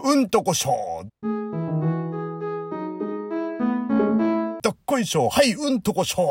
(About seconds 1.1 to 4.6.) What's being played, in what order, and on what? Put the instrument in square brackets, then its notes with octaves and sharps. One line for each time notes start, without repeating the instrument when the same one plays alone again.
[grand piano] A3 [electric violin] G#4
[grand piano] E3 [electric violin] E4
[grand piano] D#3
[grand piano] E3 [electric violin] F#4
[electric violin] G#4
G#4
[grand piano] F#3 [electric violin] D#4
[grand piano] G#3 [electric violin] D#4
[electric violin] E4
[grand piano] A3 [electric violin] B3
[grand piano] A3 [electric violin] C#4
[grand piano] G#3
A3
[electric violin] E4